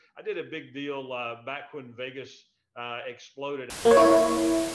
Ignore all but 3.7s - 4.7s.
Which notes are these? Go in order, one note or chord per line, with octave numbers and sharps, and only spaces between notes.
A#3
C#5
E4